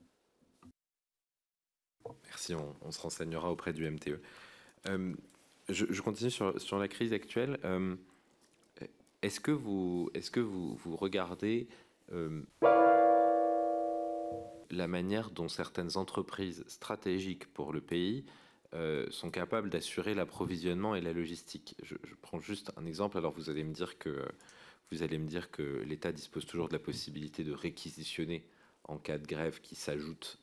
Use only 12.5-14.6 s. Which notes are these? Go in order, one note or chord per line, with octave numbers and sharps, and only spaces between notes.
E4 A#4 B4 C#5 D5 F5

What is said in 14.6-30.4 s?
la manière dont certaines entreprises stratégiques pour le pays sont capables d'assurer l'approvisionnement et la logistique? Je, je, prends juste un exemple. Alors vous allez me dire que vous allez me dire que l'État dispose toujours de la possibilité de réquisitionner en cas de grève qui s'ajoute